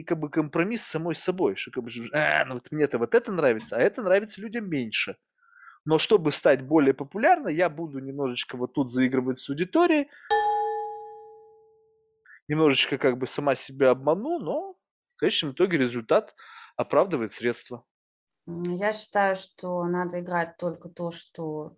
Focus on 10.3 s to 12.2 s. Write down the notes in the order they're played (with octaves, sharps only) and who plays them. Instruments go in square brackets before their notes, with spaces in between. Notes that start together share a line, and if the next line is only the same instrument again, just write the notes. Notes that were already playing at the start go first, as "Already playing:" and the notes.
[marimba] A4 G#5